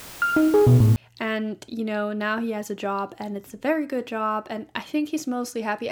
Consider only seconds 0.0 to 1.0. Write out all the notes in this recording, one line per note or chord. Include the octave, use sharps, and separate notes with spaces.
F6
D#4
G#4
B2
A2